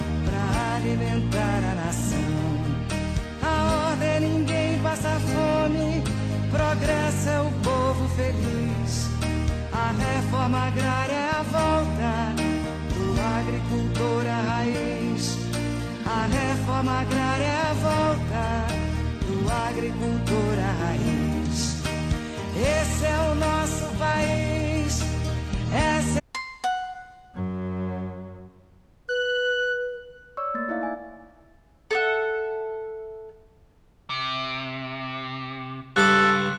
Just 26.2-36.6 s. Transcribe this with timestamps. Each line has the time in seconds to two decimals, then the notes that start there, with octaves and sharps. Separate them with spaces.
26.35 C6
26.64 F#5
27.35 F#2 F#3
29.09 B4 F#6
30.37 C#5 D5 C#6 E6
30.54 A3 A#3 A6
30.68 D#4 E4 D5 E5 F5
30.81 D5 G#5
31.91 A4 E5 F#5
34.10 C3
35.96 C#2 G2 A4 B4 D6 F#6